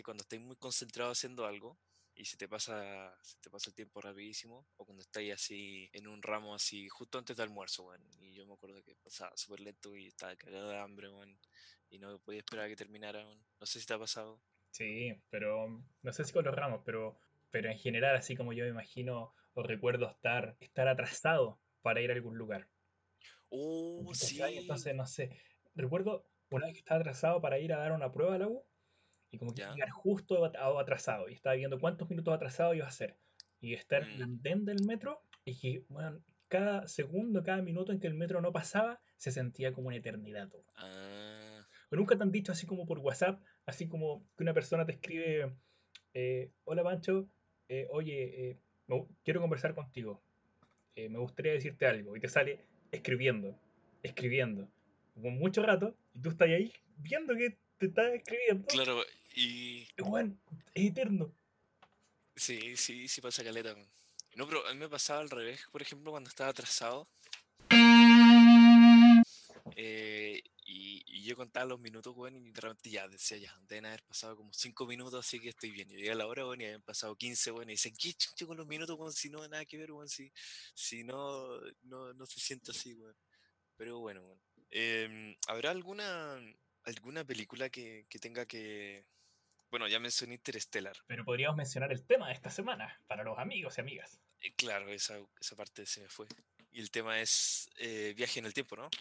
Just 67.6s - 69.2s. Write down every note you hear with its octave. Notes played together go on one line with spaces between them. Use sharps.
A#3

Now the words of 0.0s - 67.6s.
Cuando estás muy concentrado haciendo algo y se te pasa, se te pasa el tiempo rapidísimo, o cuando estás así en un ramo así justo antes del almuerzo, weón. Y yo me acuerdo que pasaba súper lento y estaba cagado de hambre, weón, y no podía esperar a que terminara, weón. No sé si te ha pasado. Sí, pero no sé si con los ramos, pero, pero en general, así como yo me imagino o recuerdo estar, estar atrasado para ir a algún lugar. Oh, ¿Cachai? sí, Entonces, no sé. Recuerdo una vez que estaba atrasado para ir a dar una prueba a la U y como que llegar justo atrasado y estaba viendo cuántos minutos atrasado iba a ser. Y estar en el Mm, andén del metro y que, bueno, cada segundo, cada minuto en que el metro no pasaba se sentía como una eternidad. ah, O nunca te han dicho así como por WhatsApp, así como que una persona te escribe, eh, hola Pancho, eh, oye, eh, me quiero conversar contigo, eh, me gustaría decirte algo, y te sale escribiendo, escribiendo, con mucho rato, y tú estás ahí viendo que te está escribiendo, claro, y y bueno, es eterno. sí, sí, sí pasa caleta. No, pero a mí me pasaba al revés, por ejemplo, cuando estaba atrasado.